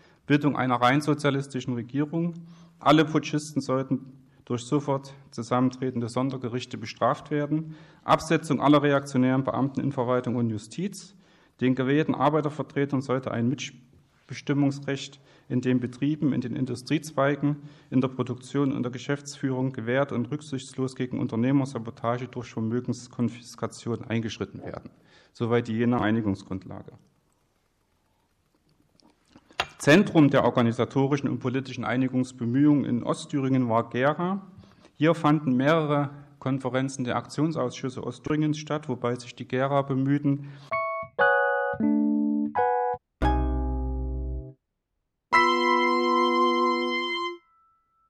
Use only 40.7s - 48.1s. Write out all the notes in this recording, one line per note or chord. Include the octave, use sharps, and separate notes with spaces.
E5 C#6 C#7
B4 C#5 F#5 G#5 D#6 F#6
A3 D4
B4 F#5 G#5 B5
B1 C3 D#4 G#5
B3 F4 B5 C6 E6 B6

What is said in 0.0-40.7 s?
Bildung einer rein sozialistischen Regierung. Alle Putschisten sollten durch sofort zusammentretende Sondergerichte bestraft werden, Absetzung aller reaktionären Beamten in Verwaltung und Justiz, den gewählten Arbeitervertretern sollte ein Mitbestimmungsrecht in den Betrieben, in den Industriezweigen, in der Produktion und der Geschäftsführung gewährt und rücksichtslos gegen Unternehmersabotage durch Vermögenskonfiskation eingeschritten werden. Soweit die jene Einigungsgrundlage. Zentrum der organisatorischen und politischen Einigungsbemühungen in Ostthüringen war Gera. Hier fanden mehrere Konferenzen der Aktionsausschüsse Ostthüringens statt, wobei sich die Gera bemühten,